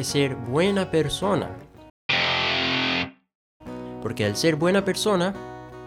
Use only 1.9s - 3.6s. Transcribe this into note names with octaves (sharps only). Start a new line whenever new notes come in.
F2 C3